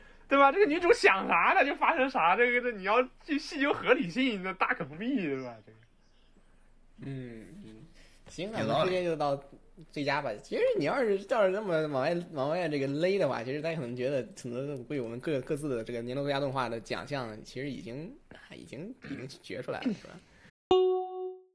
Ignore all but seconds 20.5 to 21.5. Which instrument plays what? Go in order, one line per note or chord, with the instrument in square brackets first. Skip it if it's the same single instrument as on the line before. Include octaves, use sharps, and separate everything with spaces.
[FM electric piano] F#4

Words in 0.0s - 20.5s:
对吧？这个女主想啥的就发生啥，这个这你要去细究合理性，那大可不必，对吧？这个，嗯嗯，行，那我们直接就到。最佳吧，其实你要是照着这么往外往外这个勒的话，其实大家可能觉得可能为我们各各自的这个年度最佳动画的奖项，其实已经已经已经决出来了，是吧？